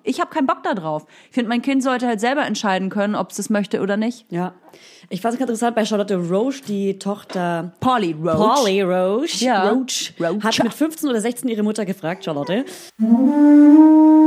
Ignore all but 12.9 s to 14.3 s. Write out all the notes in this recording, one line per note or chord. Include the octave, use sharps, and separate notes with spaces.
A3
A#3
C4
D4
D#4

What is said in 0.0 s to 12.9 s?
Ich habe keinen Bock da drauf. Ich finde, mein Kind sollte halt selber entscheiden können, ob es das möchte oder nicht. Ja. Ich fand es interessant bei Charlotte Roche, die Tochter Polly Roach. Polly Roche, Ja. Roach, Roach. hat mit 15 oder 16 ihre Mutter gefragt, Charlotte,